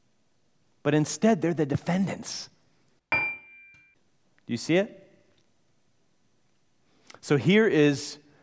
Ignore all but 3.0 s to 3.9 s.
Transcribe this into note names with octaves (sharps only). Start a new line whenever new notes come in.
D7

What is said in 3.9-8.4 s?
Do you see it? So here is